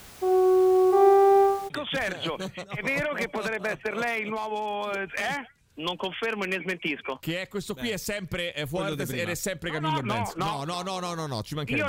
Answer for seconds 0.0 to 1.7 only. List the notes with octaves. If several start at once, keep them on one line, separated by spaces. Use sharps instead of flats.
F#4
G4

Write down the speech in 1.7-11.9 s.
Franco Sergio, è vero che potrebbe essere lei il nuovo... eh? Non confermo e ne smentisco. Che è questo qui è sempre eh, di prima. ed è sempre No, Camillo no, Benz. no, no, no, no, no, no, ci mancherebbe.